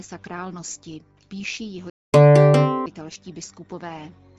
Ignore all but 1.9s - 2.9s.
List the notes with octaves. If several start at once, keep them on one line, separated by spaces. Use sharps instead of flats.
D3
G4
C4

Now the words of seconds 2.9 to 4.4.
italští biskupové.